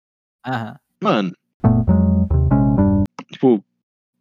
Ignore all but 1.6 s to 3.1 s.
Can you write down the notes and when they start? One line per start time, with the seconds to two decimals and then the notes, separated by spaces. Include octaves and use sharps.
1.64 F#1 A#2 A3 B3
1.87 F2 F#3 G#3
2.30 D#2 C3
2.50 A#1 C3 G#3 C#4
2.76 E1 G2 G3 D4